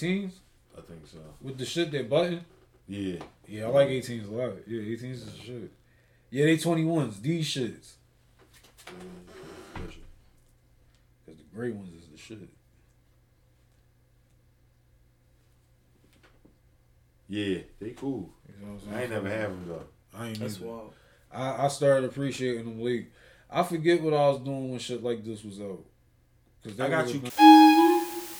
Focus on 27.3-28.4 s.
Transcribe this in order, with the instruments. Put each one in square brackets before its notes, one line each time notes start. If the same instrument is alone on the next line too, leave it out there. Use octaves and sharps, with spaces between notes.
[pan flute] D#4 [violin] G#5
[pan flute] E4
F4